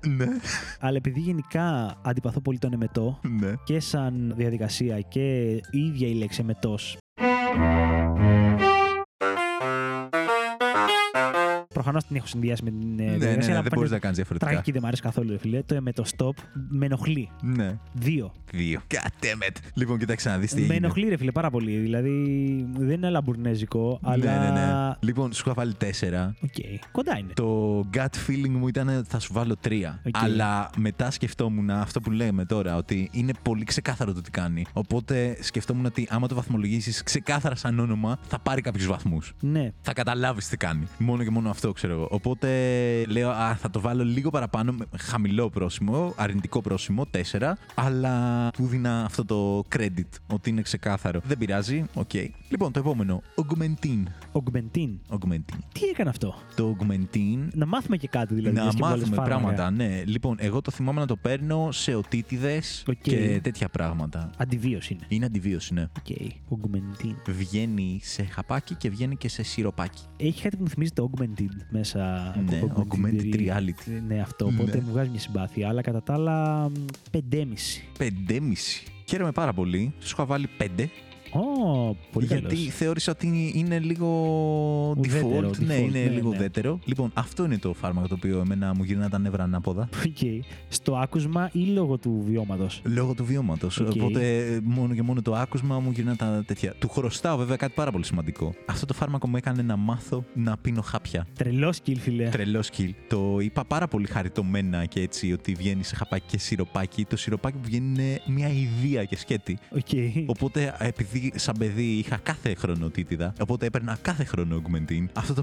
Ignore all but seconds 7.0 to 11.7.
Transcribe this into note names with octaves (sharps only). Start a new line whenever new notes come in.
B3
E2
G#2
G4
G2
F4
C3
E3
A#3
B3
G#2
G#4
C3
F3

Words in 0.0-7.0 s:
Ναι, Αλλά επειδή γενικά αντιπαθώ πολύ τον εμετό, ναι. και σαν διαδικασία και η ίδια η λέξη εμετός.